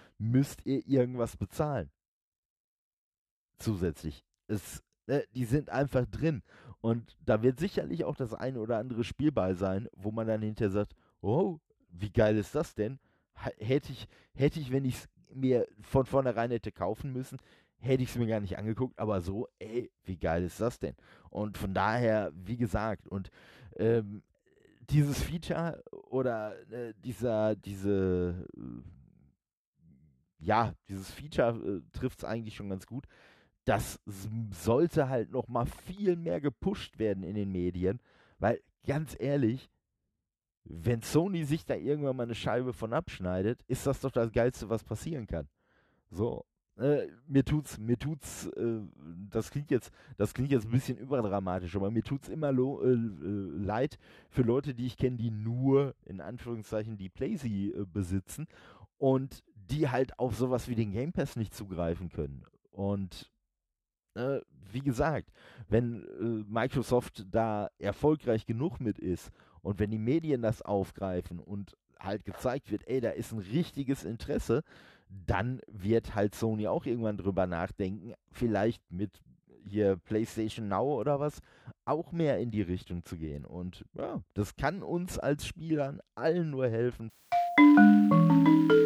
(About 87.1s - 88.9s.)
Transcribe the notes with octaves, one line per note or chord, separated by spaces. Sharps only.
F5
D4
G#3
E3
C#4
D#4
A4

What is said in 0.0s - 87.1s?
müsst ihr irgendwas bezahlen. Zusätzlich. Es Ne, die sind einfach drin. Und da wird sicherlich auch das eine oder andere Spiel bei sein, wo man dann hinterher sagt, oh, wie geil ist das denn? Hätte ich, hätte ich, wenn ich es mir von vornherein hätte kaufen müssen, hätte ich es mir gar nicht angeguckt, aber so, ey, wie geil ist das denn? Und von daher, wie gesagt, und ähm, dieses Feature oder äh, dieser, diese, äh, ja, dieses Feature äh, trifft es eigentlich schon ganz gut das sollte halt noch mal viel mehr gepusht werden in den Medien, weil ganz ehrlich, wenn Sony sich da irgendwann mal eine Scheibe von abschneidet, ist das doch das Geilste, was passieren kann. So, äh, mir tut's, mir tut's, äh, das klingt jetzt, das klingt jetzt ein bisschen überdramatisch, aber mir tut's immer lo, äh, äh leid für Leute, die ich kenne, die nur in Anführungszeichen die Playsee äh, besitzen und die halt auf sowas wie den Game Pass nicht zugreifen können. Und äh, wie gesagt, wenn äh, Microsoft da erfolgreich genug mit ist und wenn die Medien das aufgreifen und halt gezeigt wird, ey, da ist ein richtiges Interesse, dann wird halt Sony auch irgendwann drüber nachdenken, vielleicht mit hier PlayStation Now oder was, auch mehr in die Richtung zu gehen. Und ja, das kann uns als Spielern allen nur helfen.